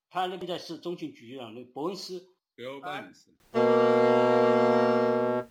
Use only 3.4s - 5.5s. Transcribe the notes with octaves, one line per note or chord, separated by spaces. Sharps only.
B2 A#3